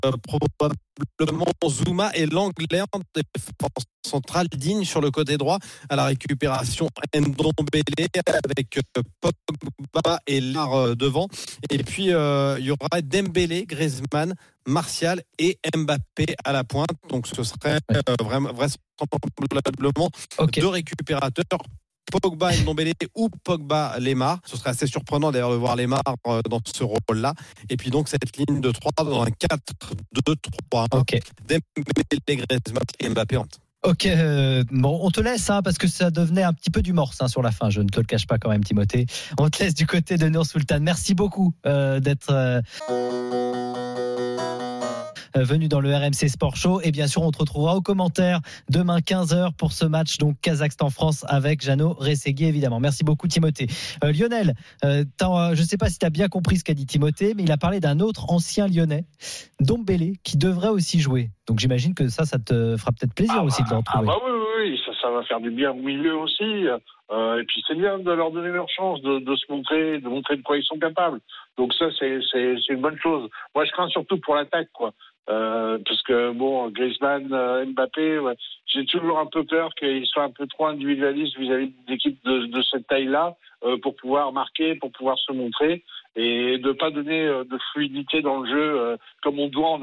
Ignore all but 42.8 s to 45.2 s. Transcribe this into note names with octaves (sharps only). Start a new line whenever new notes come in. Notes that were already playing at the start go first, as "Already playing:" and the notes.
Already playing: D#4
B2
B2
B2
B2
B2
B2
B2
B2 E4
B2
A#2 D#4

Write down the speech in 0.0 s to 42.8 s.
probablement véritablement Zuma et l'anglais en défense centrale digne sur le côté droit à la récupération Ndombele avec euh, Pogba et Lar euh, devant. Et puis euh, il y aura Dembélé, Griezmann, Martial et Mbappé à la pointe. Donc ce serait euh, vraiment vraisemblablement deux récupérateurs Pogba et Ndombele ou Pogba Lemar. Ce serait assez surprenant d'ailleurs de voir Lemar euh, dans ce rôle-là. Et puis donc cette ligne de 3 dans un 4-2-3. Ok. Dembélé, Griezmann et Mbappé Ok, euh, bon, on te laisse hein, parce que ça devenait un petit peu du morse hein, sur la fin. Je ne te le cache pas quand même, Timothée. On te laisse du côté de Nour Sultan. Merci beaucoup euh, d'être euh,